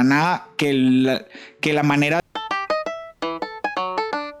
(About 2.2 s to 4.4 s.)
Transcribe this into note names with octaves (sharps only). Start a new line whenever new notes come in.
A4
G4
D#5
E5
E3
A4
G#5
F#3
A4
D4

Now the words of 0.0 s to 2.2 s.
nada que la, que la manera